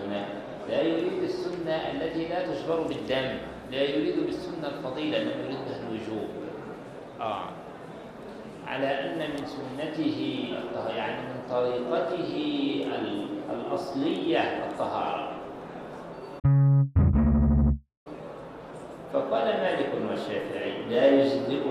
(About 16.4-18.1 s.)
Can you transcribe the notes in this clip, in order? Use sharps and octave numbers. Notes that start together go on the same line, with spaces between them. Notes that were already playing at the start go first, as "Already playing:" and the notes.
C#3
E2 G#2 C#3 G3
C#2 A3 A#3